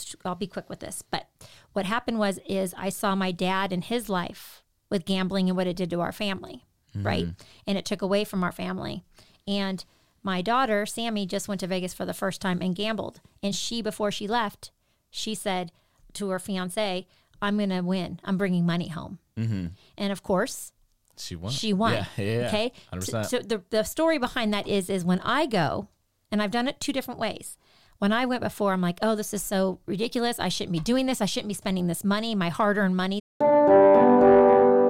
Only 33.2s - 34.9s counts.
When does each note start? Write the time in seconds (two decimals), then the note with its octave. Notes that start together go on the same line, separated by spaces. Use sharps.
33.40 D4
33.67 G3
33.94 B3
34.21 G3
34.48 B3